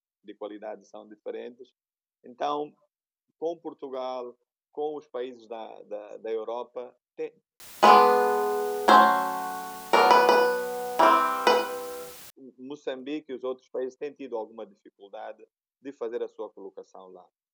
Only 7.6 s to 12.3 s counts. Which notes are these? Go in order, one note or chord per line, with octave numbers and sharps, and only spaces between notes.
G#3 B3 D4 B4
F#3 A3 C#4 C5
F#3 B3 D4 A#4
B4
B4
E3 G3 C4
B4